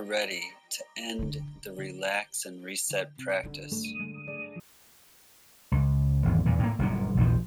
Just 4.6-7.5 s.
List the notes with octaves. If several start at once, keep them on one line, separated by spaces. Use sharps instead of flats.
C#2
G#1 E2
E2 A#2
A2 A#3
G1 F#2 A#2
A#1 E2 D3 F3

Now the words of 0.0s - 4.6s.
ready to end the relax and reset practice.